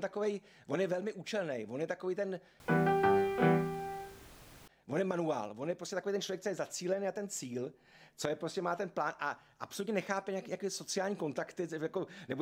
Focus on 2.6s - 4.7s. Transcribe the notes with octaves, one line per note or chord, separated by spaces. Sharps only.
E3 G3 B3 B4
G4
G2 G4
E3 G3 B3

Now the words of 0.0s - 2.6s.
takový, on je velmi účelný, on je takový ten,